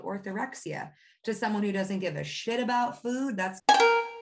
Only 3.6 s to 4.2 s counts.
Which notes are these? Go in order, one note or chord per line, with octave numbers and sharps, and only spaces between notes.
G#5
G5
A#4